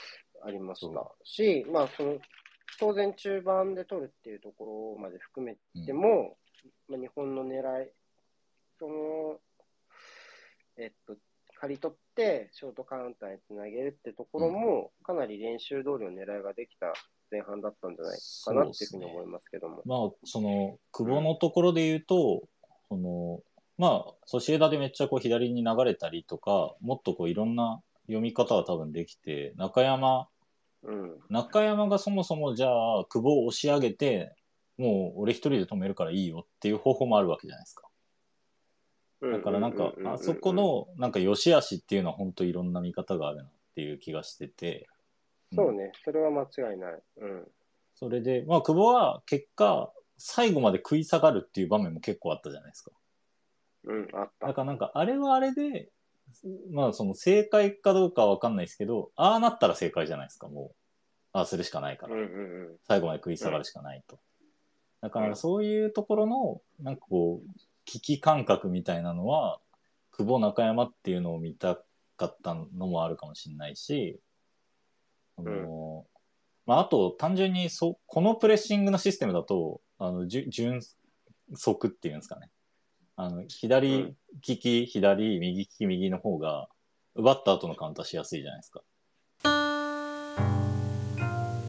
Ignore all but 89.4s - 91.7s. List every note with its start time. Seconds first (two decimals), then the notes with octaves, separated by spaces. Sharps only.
89.45 D4
90.37 G2 B2 G#3
91.18 A#2 F4 D#7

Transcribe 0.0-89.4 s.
ありましたし、まあその、当然中盤で取るっていうところまで含めても、まあ、日本の狙い、その、えっと、刈り取って、ショートカウンターにつなげるってところも、かなり練習通りの狙いができた前半だったんじゃないかなっていうふうに思いますけども。まあ、その、久保のところで言うと、その、まあ、ソシエダでめっちゃこう左に流れたりとか、もっとこういろんな読み方は多分できて、中山、うん。中山がそもそもじゃあ、久保を押し上げて、もう俺一人で止めるからいいよっていう方法もあるわけじゃないですか。だからなんか、あそこ、の、なんか良し悪しっていうのは本当いろんな見方があるなっていう気がしてて、そうね、それは間違いない。うん。それで、まあ久保は結果、最後まで食い下がるっていう場面も結構あったじゃないですか。うん、あった。だからなんか、あれはあれで、まあその正解かどうかはわかんないですけど、ああなったら正解じゃないですか、もう。ああするしかないから。うんうんうん。最後まで食い下がるしかないと。だかうんらそういうところの、なんかこう、危機感覚みたいなのは、久保中山っていうのを見たかったのもあるかもしれないし、あの、まああと単純にそ、このプレッシングのシステムだと、あの、じゅ純速っていうんですかね。あの、左利き、左、右利き、右の方が、奪った後のカウンターしやすいじゃないですか。